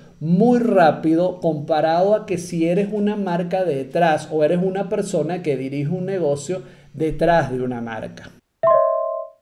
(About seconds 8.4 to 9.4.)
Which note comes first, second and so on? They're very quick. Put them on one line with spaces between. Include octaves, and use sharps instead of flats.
E5 C6 D#5 C#5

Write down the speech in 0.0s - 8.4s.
muy rápido comparado a que si eres una marca detrás o eres una persona que dirige un negocio detrás de una marca.